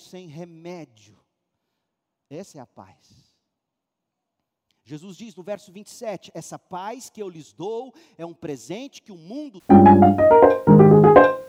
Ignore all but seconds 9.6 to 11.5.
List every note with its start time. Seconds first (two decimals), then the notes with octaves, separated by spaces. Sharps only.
9.69 G2 F3 G#3 C#4 G5
9.86 G#5
10.02 F5
10.18 D#5
10.31 A#4
10.42 C5
10.67 G#2 D#3 G#3 A#4
10.79 G4
10.91 G#4
11.04 G#4
11.16 C5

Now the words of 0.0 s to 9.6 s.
sem remédio. Essa é a paz. Jesus diz no verso 27: Essa paz que eu lhes dou é um presente que o mundo